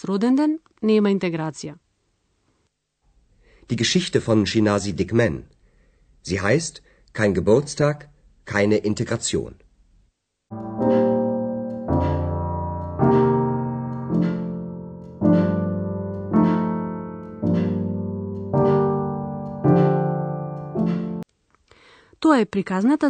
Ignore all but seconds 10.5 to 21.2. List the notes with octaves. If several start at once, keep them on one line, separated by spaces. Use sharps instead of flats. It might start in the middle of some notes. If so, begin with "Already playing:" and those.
Already playing: A2 G3
A#2 G3 C4 D#4
F2 D3 F3
C3 D#3 A#3
F3 A3 D4
G2 F3 A3 D4
F3 A3 D#4
G2 F3 A#3 D4
D3 G3 A#3 D4 G4
D3 F3 C4 G4
F3 A3 D4 F4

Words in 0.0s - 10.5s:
роден ден нема интеграција. Die Geschichte von Shinasi Dikmen. Sie heißt Kein Geburtstag, keine Integration.